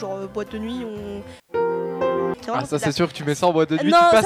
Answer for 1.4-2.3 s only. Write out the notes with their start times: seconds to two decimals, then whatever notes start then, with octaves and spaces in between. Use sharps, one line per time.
1.54 F3 C4 G4 A#4
2.01 C5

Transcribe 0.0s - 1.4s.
genre euh, boîte de nuit. On...